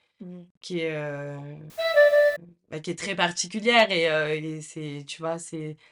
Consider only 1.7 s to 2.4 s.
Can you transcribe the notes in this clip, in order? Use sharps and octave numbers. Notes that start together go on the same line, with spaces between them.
E5
D5
D5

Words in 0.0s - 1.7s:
Mhm. qui est euh,